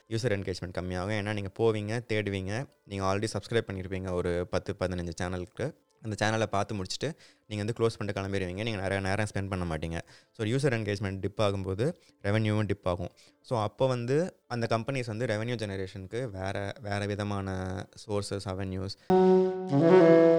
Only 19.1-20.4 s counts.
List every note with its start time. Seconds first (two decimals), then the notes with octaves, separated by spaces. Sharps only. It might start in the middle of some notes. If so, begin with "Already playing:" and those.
Already playing: F#3
19.71 C#3
19.81 E3
19.90 F#3
20.00 E3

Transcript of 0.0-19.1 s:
யூசர் என்கேஜ்மெண்ட் கம்மியாகும். ஏன்னா நீங்கள் போவீங்க தேடுவீங்க. நீங்கள் ஆல்ரெடி சப்ஸ்கிரைப் பண்ணியிருப்பீங்க ஒரு பத்து பதினஞ்சு சேனலுக்கு அந்த சேனலை பார்த்து முடிச்சுட்டு நீங்கள் வந்து க்ளோஸ் பண்ணிட்டு கிளம்பிடுவீங்க. நீங்கள் நிறைய நேரம் ஸ்பெண்ட் பண்ண மாட்டீங்க. ஸோ யூசர் என்கேஜ்மெண்ட் டிப் ஆகும்போது ரெவன்யூவும் டிப் ஆகும். ஸோ அப்போ வந்து அந்த கம்பெனிஸ் வந்து ரெவன்யூ ஜெனரேஷனுக்கு வேறு வேறு விதமான சோர்ஸஸ் அவென்யூஸ்